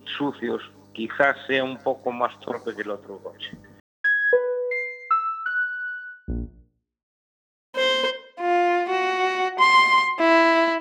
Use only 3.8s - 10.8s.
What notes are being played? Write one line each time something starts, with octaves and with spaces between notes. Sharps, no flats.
G#6
B4
C7
E6
F#6
A#1
C5
F4
F#4
C6
E4